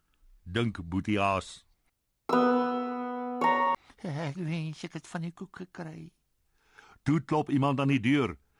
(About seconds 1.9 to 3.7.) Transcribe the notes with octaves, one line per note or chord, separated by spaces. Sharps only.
B3 E6
C#5 A#5